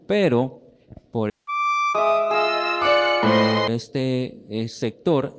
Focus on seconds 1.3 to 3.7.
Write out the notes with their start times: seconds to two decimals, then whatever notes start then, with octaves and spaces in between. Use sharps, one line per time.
1.49 D6
1.95 G#3 E5 D#6
2.31 F4 G#4 D#5 F5 E6
2.82 D5 D6 F#6 C#7
3.23 A2 B4 C5 D#5 C6